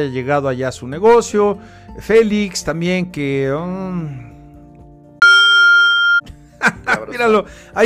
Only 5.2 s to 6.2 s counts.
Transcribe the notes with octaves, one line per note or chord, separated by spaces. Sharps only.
F6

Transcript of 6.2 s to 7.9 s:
Míralo, ahí